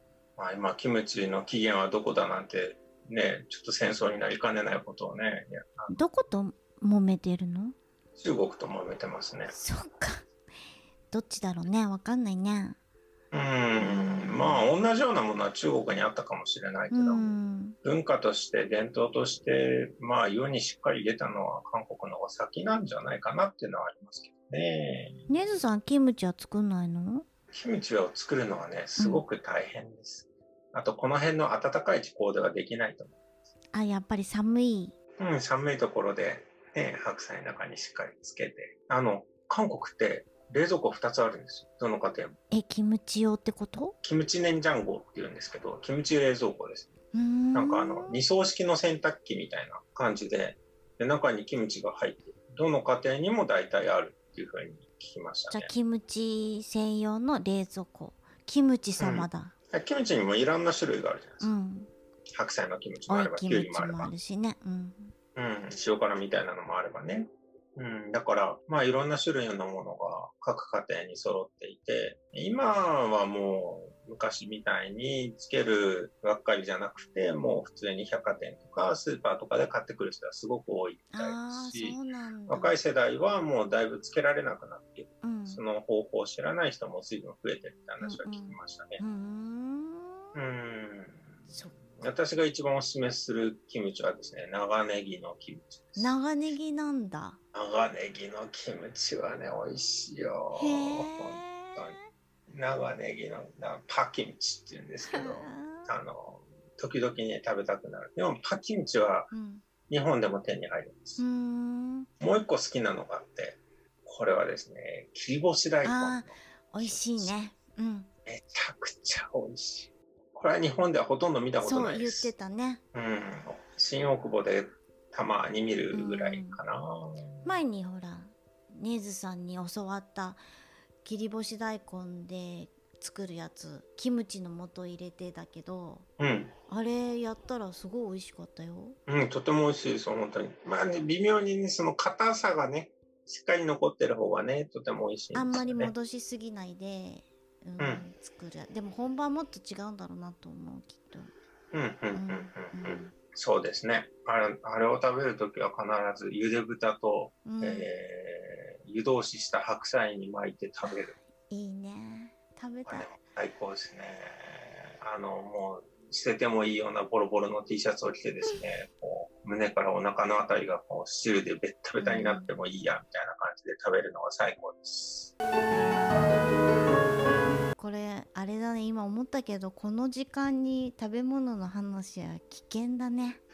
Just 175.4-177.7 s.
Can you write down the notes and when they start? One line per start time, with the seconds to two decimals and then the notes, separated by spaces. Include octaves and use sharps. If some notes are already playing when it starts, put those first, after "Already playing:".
Already playing: A3 F#5
175.52 A3 A5
175.71 F#3 G#5
175.91 A3 F#5
176.10 D#2 D#5
176.29 G#3 B4
176.48 D#3 B4
176.68 G#3 A4
176.87 C#3 C#5
177.06 A3
177.19 C#5
177.25 C#2 B4
177.44 C#2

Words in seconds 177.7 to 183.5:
これ、あれだね、今思ったけど、この時間に食べ物の話は危険だね。